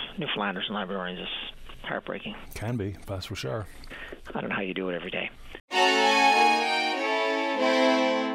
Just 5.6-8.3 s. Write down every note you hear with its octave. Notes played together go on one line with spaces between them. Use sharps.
A3 C#4 F#4 A4 A#5
G#5
A#3 D#4 F#4
G5
C#4 E4 A4 C#5
A3 C4 E4 C5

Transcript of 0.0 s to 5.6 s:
Newfoundlanders and Labradorians is heartbreaking. Can be, that's for sure. I don't know how you do it every day.